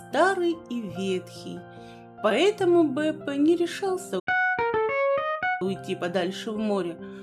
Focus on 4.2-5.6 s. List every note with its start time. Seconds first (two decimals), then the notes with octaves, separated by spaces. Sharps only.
4.28 F#5
4.59 A#4
4.74 A4
4.89 C#5
5.18 D#5
5.43 F#5